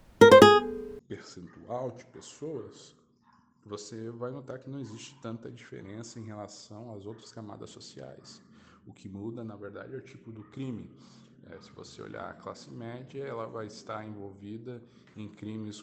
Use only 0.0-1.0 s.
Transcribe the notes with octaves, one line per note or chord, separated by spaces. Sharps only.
A#4
C5
G#4